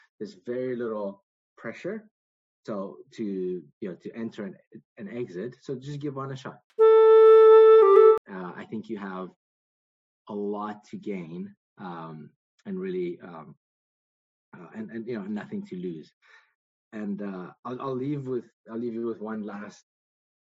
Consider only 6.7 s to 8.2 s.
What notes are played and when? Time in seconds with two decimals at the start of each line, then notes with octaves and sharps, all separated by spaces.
6.79 A4
7.82 G4
7.96 A4